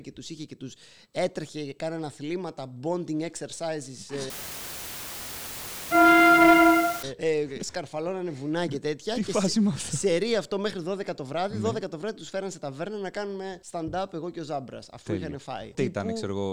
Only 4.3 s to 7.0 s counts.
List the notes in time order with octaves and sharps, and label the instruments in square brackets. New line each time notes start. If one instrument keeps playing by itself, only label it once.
[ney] E4 [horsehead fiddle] F5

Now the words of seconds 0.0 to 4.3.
και τους είχε και τους έτρεχε και κάνανε αθλήματα, bonding exercises,